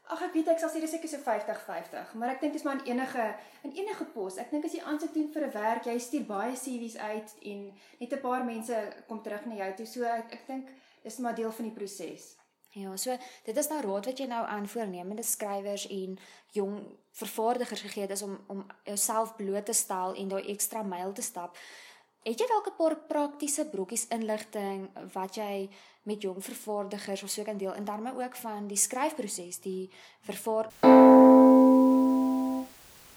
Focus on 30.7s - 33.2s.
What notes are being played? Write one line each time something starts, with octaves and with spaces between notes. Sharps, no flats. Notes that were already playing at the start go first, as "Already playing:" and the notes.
C4 E4 A4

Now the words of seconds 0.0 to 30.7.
Ag ek weet ek sal sê dis seker so 50-50, maar ek dink dit is maar in enige in enige pos. Ek dink as jy aansoek doen vir 'n werk, jy stuur baie CV's uit en net 'n paar mense kom terug na jou toe. So ek ek dink is maar deel van die proses. Ja, so dit is nou raad wat jy nou aan voornemende skrywers en jong vervaardigers gegee het is om om jouself bloot te stel en daai ekstra myl te stap. Het jy dalk 'n paar praktiese brokkies inligting wat jy met jong vervaardigers of so kan deel in terme ook van die skryfproses, die vervaar